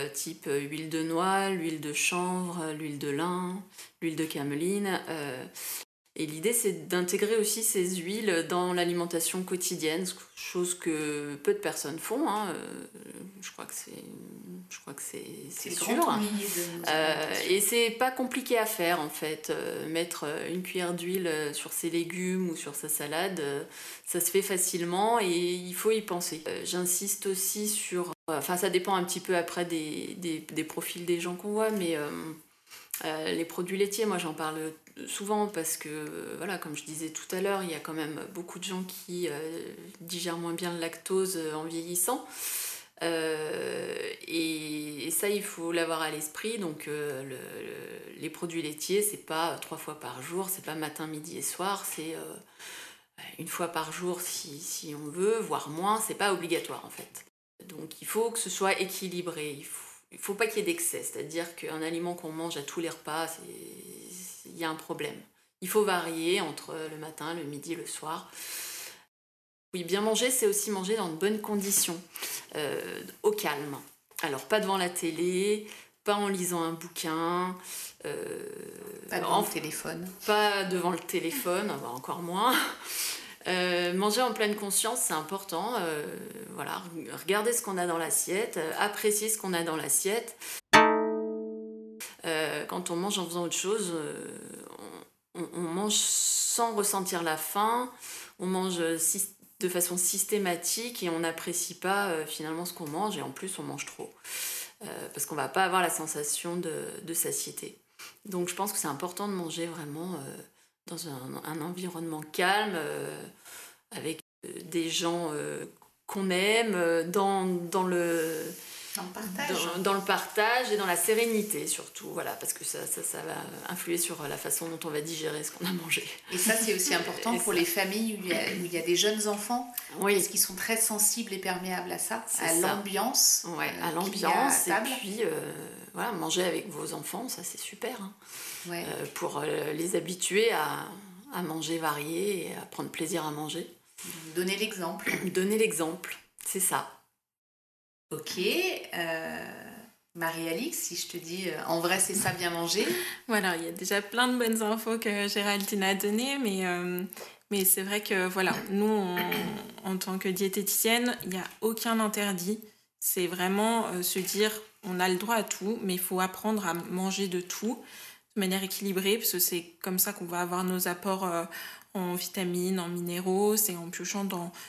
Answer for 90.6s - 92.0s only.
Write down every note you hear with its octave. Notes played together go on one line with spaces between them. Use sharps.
A3 D#4 E4 A5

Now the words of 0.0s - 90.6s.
type huile de noix, l'huile de chanvre, l'huile de lin, l'huile de cameline. Et l'idée, c'est d'intégrer aussi ces huiles dans l'alimentation quotidienne, chose que peu de personnes font. hein. Euh, Je crois que c'est, je crois que c'est, c'est le sûr. Euh, et c'est pas compliqué à faire en fait. Euh, mettre une cuillère d'huile sur ses légumes ou sur sa salade, ça se fait facilement et il faut y penser. J'insiste aussi sur. Enfin, ça dépend un petit peu après des, des, des profils des gens qu'on voit, mais euh, euh, les produits laitiers, moi j'en parle souvent parce que, euh, voilà, comme je disais tout à l'heure, il y a quand même beaucoup de gens qui euh, digèrent moins bien le lactose en vieillissant. Et, ça, il faut l'avoir à l'esprit. Donc, le- le- les produits laitiers, c'est pas trois fois par jour, c'est pas matin, midi et soir, c'est une fois par jour si, on veut, voire moins. C'est pas obligatoire en fait. Donc, il faut que ce soit équilibré. Il faut pas qu'il y ait d'excès. C'est-à-dire qu'un aliment qu'on mange à tous les repas, il y a un problème. Il faut varier entre le matin, le midi, le soir. Oui, bien manger, c'est aussi manger dans de bonnes conditions, euh, au calme. Alors, pas devant la télé, pas en lisant un bouquin, euh, Pas devant en- le téléphone. pas devant le téléphone, bah, encore moins. Euh, manger en pleine conscience, c'est important. Euh, voilà, regarder ce qu'on a dans l'assiette, euh, apprécier ce qu'on a dans l'assiette.